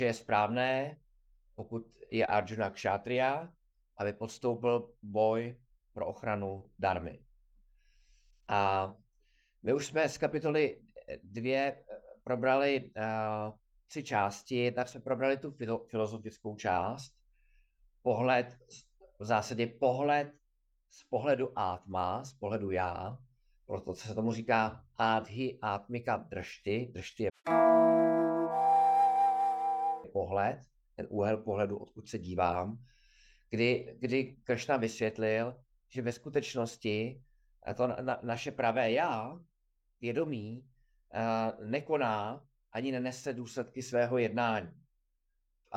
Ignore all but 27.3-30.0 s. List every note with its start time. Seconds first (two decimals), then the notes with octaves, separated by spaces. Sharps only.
27.46 E3 A#3 E4
28.50 G5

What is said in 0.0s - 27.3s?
je správné, pokud je Arjuna kšátria, aby podstoupil boj pro ochranu darmy. A my už jsme z kapitoly dvě probrali uh, tři části, tak jsme probrali tu filozofickou část, pohled, v zásadě pohled z pohledu átma, z pohledu já, proto se tomu říká adhi atmika dršty, dršty je